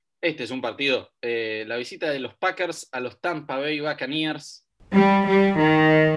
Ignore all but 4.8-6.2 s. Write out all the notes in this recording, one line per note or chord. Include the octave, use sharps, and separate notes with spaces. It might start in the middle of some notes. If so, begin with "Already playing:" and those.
G3
G3
D#3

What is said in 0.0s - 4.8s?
este es un partido. Eh, la visita de los Packers a los Tampa Bay Buccaneers.